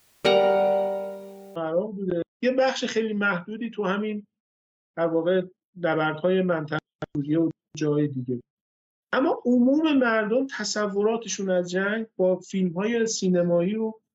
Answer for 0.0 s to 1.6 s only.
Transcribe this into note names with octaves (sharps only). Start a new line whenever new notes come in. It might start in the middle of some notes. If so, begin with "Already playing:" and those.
G3 A#4 F#5 A#5